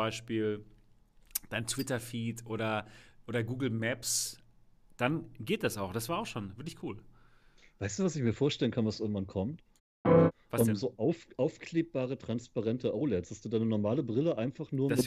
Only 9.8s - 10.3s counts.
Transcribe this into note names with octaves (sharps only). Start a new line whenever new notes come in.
G2 E3 A3 C4